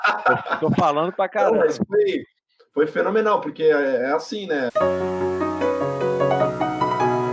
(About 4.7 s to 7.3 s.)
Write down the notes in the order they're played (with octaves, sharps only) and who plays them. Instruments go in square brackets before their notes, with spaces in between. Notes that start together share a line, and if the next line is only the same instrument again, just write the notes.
[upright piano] D#5
F#2 C#5
F#3
F#2
D#4
C#4 B4
C#3 C#5
F#3 B4
C#3 C#5
F#5
B1 D#5
D#4 F#5
B1 B5
B5
B2 G#5